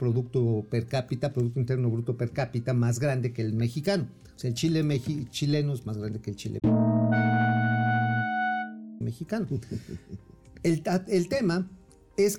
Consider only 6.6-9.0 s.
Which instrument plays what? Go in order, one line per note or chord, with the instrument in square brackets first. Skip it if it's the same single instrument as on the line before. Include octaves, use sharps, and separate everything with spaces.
[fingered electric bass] A#2 A#3 [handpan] A3 D#4
[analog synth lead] F#5